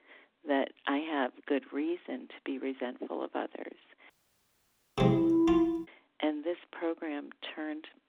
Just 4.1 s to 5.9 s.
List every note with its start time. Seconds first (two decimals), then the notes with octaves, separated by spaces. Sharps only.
4.98 C3 G#3 E4
5.48 F4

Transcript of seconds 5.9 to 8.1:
And this program turned